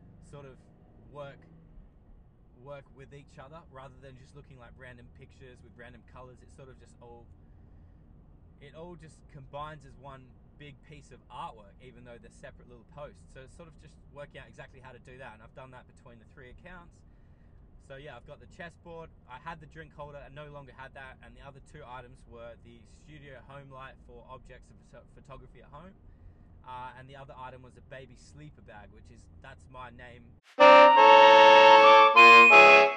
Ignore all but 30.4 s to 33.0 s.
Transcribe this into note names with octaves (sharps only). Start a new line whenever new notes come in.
C4 D4 D5 A#5
A4 C#5
D6
A#3 F4 C6 D#7
G#4 C#5 E5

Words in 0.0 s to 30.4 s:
sort of work work with each other rather than just looking like random pictures with random colors. It sort of just all it all just combines as one big piece of artwork, even though they're separate little posts. So sort of just working out exactly how to do that, and I've done that between the three accounts. So yeah, I've got the chessboard. I had the drink holder. I no longer had that, and the other two items were the studio home light for objects of photography at home, uh, and the other item was a baby sleeper bag, which is that's my name